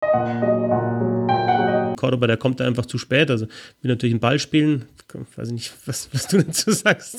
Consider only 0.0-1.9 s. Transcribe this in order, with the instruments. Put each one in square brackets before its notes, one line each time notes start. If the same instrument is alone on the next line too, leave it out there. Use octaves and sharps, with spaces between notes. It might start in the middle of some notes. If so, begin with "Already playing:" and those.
[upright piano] D#5
A#2 F#5
F#3 D#5
D#5
A#2 F#5
F#3
A#2 G5
F#5
F#3
D#5